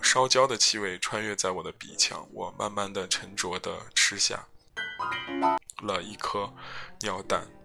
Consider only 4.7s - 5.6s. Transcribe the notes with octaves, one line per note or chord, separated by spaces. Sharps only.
F#6 G6 B6 G7
B5 C6 D#6 F6
A#6 C7 D7 F#7 G7
C#4 F4
E5 F#5 A5 B5 D#6 E6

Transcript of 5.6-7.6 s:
了一颗尿蛋。